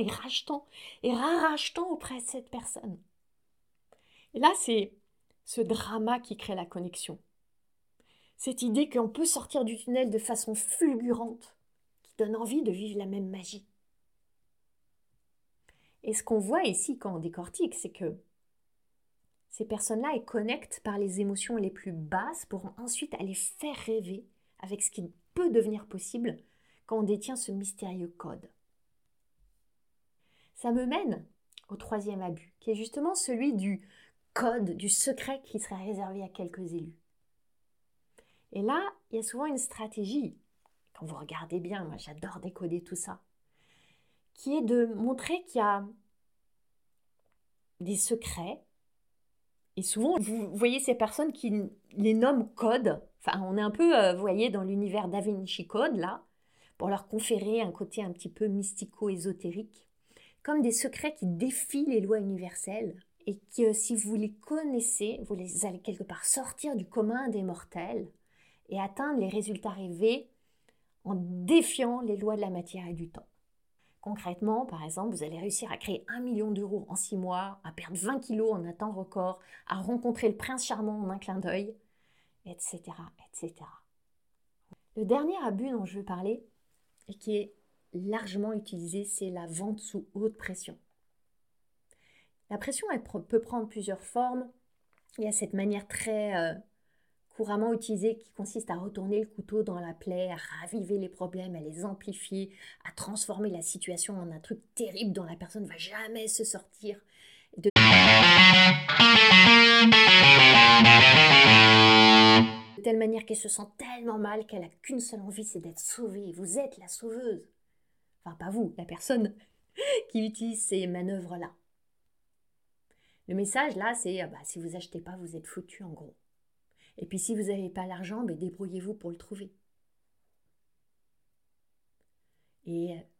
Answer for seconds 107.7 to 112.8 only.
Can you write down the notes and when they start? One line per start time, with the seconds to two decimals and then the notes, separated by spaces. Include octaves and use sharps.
107.77 A2
107.92 F#2
108.07 A2
108.23 F3
108.38 F#3
108.53 F#3
109.00 A#3
109.16 A3
109.31 F#3
109.47 A#3
109.93 A3
110.08 F#3
110.23 C#3
110.40 C3
110.55 A#2
110.86 A#2
111.01 C3
111.17 D#3
111.32 C#3
111.48 A2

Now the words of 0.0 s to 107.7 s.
et rachetant et rarachetant auprès de cette personne. Et là, c'est ce drama qui crée la connexion. Cette idée qu'on peut sortir du tunnel de façon fulgurante, qui donne envie de vivre la même magie. Et ce qu'on voit ici quand on décortique, c'est que ces personnes-là, elles connectent par les émotions les plus basses pour ensuite aller faire rêver avec ce qui peut devenir possible détient ce mystérieux code. Ça me mène au troisième abus, qui est justement celui du code, du secret qui serait réservé à quelques élus. Et là, il y a souvent une stratégie, quand vous regardez bien, moi j'adore décoder tout ça, qui est de montrer qu'il y a des secrets. Et souvent, vous voyez ces personnes qui les nomment code. Enfin, on est un peu, euh, vous voyez, dans l'univers Da Vinci Code, là pour leur conférer un côté un petit peu mystico-ésotérique, comme des secrets qui défient les lois universelles et que si vous les connaissez, vous les allez quelque part sortir du commun des mortels et atteindre les résultats rêvés en défiant les lois de la matière et du temps. Concrètement, par exemple, vous allez réussir à créer un million d'euros en six mois, à perdre 20 kilos en un temps record, à rencontrer le prince charmant en un clin d'œil, etc., etc. Le dernier abus dont je veux parler, et qui est largement utilisée, c'est la vente sous haute pression. La pression, elle peut prendre plusieurs formes. Il y a cette manière très euh, couramment utilisée qui consiste à retourner le couteau dans la plaie, à raviver les problèmes, à les amplifier, à transformer la situation en un truc terrible dont la personne ne va jamais se sortir, de